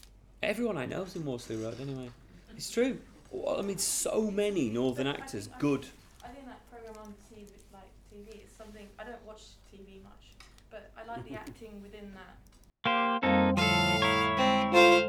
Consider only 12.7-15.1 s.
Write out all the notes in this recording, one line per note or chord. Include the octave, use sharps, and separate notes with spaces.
A#3 G4 C5 F5
F2 G3 A#3 C4 D#4 A4 F5
A2 D3 F3 A4 F5
E4 C#5 A#5
G#3 C4
F4 A4 C5 F5 G5 A#5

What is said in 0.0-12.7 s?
Everyone I know is in Waterloo Road anyway. It's true. Well, I mean, so many Northern But I actors, think- I good. I think that program on TV, like TV, is something I don't watch TV much, but I like the acting within that,